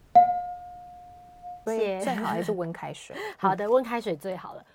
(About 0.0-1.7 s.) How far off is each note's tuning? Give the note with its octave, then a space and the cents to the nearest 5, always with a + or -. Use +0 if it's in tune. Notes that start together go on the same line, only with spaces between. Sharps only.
F5 +35